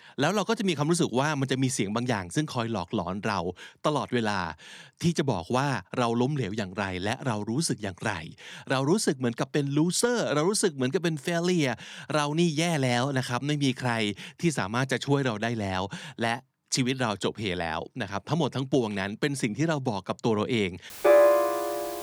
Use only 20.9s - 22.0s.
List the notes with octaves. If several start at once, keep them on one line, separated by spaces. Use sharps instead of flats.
E4 F4 G#4 D5 F#5